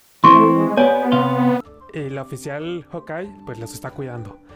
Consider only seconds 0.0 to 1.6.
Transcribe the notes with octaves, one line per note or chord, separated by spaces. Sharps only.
E3 A3 C4 E4 C6 C#6
G#3
B3 G4 C#5 D5 G#5
C3 F5 C6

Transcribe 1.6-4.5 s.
Y la oficial Hawkeye, pues los está cuidando.